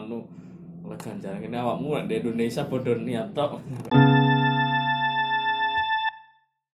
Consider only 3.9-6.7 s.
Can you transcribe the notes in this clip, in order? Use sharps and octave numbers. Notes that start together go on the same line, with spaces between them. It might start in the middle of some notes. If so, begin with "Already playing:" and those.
C#3 B3 A5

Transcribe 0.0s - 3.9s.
anu oleh ganjaran ini awakmu di Indonesia bodoh niat tok.